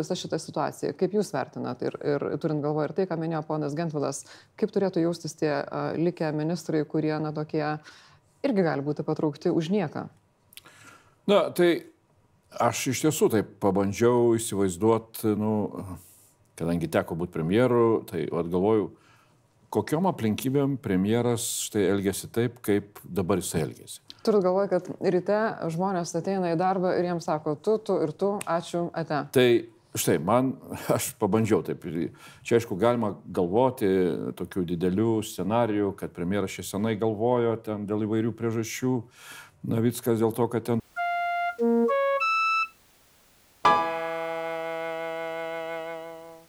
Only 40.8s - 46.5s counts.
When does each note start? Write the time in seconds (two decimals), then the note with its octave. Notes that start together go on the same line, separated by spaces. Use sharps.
40.97 F5
41.60 A#3
41.89 C#5
42.21 E6
43.65 E3 G#5 B5 D6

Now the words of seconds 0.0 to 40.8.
visa šita situacija. Kaip jūs vertinat ir, ir turint galvoje ir tai, ką minėjo ponas Gentvilas, kaip turėtų jaustis tie uh, likę ministrai, kurie, na, tokie irgi gali būti patraukti už nieką? Na, tai aš iš tiesų taip pabandžiau įsivaizduoti, nu, kadangi teko būti premjeru, tai atgalvoju, kokiom aplinkybėm premjeras štai elgesi taip, kaip dabar jisai elgesi. Turit galvoje, kad ryte žmonės ateina į darbą ir jiems sako, tu, tu ir tu, ačiū, ate. Tai štai, man, aš pabandžiau taip. Čia aišku, galima galvoti tokių didelių scenarijų, kad premjeras čia senai galvojo ten dėl įvairių priežasčių. Navickas dėl to, kad ten